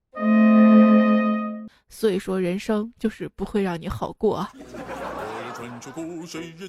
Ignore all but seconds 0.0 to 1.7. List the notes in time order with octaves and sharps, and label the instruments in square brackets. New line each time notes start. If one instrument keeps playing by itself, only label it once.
[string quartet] A3 C4 [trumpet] D#5